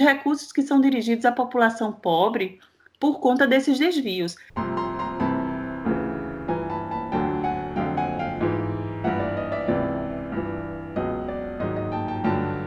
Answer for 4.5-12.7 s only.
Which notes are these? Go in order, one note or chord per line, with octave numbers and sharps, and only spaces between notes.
C2 C3 F3 A#5 C6
A#5 C6
A#5 C6
C2 C3 E3 A5 B5
D2 C#3 E3
G2 E3 G#5 A#5
A5 B5
A5 B5
D2 D3 F#3 G5 A5
F#5 G#5
F2 D3 F#3 F5 G5
F#5 G#5
F5 G5
G#2 E3
G2 E3 E5 F#5
D5
D#5
D5 E5
C#2 C3 E3 D5
G2 E3
C#2 B2 F#3 D#5
D5
G#2 D#3 F#3 D#5
D#5
G5 A5
G5 A5
G2 D3 F#3 G5 A5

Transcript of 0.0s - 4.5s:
recursos que são dirigidos à população pobre por conta desses desvios.